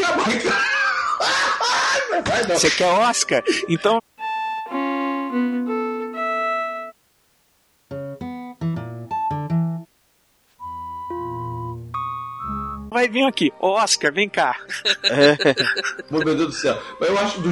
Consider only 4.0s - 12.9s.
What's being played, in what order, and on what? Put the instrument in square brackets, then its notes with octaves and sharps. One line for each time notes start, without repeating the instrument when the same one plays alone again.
[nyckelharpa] A5
C#4 F4
B3
A4
E5
[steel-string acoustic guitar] C#3
B3
E3
A#2
A5
D3
E3
[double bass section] E2 [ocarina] B5
[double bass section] E2 A#2 [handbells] F4
[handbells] C#6 D#6
[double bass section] C#2 G#3 [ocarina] E6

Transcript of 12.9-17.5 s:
vai vir aqui. Oscar, vem cá. Meu Deus do céu. Mas eu acho do